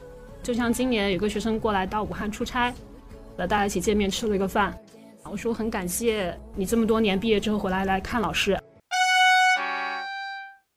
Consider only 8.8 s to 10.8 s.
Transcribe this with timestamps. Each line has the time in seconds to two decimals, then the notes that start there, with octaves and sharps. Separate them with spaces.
8.92 F#5
9.55 G3 C#4 F#4 G5